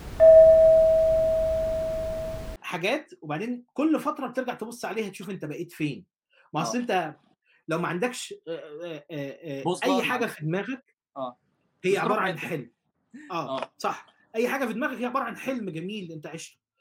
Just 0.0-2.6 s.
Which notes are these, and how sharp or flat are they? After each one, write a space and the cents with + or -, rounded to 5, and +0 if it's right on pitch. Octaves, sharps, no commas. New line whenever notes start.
E5 -40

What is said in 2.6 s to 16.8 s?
حاجات وبعدين كل فترة بترجع تبص عليها تشوف أنت بقيت فين ما أصل آه. أنت لو ما عندكش آه، آه، أي حاجة في دماغك آه. هي عبارة عن. حلم. آه صح. أي حاجة في دماغك هي عبارة عن حلم جميل أنت عشته.